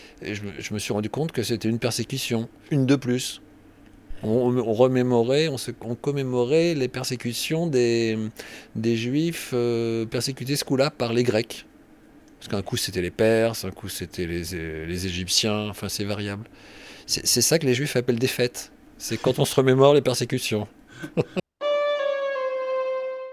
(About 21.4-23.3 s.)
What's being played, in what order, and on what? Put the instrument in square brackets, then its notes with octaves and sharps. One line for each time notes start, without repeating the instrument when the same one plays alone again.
[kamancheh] D5
C#5
C5